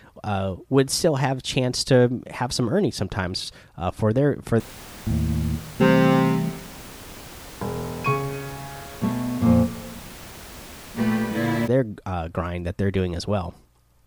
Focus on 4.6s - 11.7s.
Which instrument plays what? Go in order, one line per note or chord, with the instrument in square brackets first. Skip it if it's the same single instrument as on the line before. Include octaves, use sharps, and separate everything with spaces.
[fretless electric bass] D#2 A2
[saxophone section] C3 [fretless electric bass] E3 G3 A3
[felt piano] E1
C#3 C#6 D#7
[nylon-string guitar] B2 A3
F2 A#2
[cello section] A#2 A3 G4 B4
A#2 D3 E4